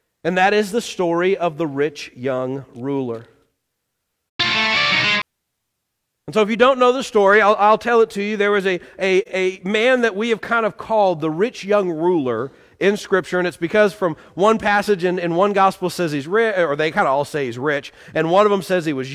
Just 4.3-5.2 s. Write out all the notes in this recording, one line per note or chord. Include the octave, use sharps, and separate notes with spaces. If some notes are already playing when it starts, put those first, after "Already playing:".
A3 F4
A3
F#4 D5
F#3 D#4
G#3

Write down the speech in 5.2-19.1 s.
And so, if you don't know the story, I'll, I'll tell it to you. There was a, a, a man that we have kind of called the rich young ruler in Scripture, and it's because from one passage in, in one gospel says he's rich, or they kind of all say he's rich, and one of them says he was